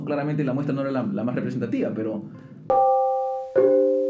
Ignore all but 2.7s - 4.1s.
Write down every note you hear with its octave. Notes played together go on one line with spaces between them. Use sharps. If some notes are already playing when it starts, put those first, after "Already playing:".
Already playing: C5 G5 D6
D4 G4 C5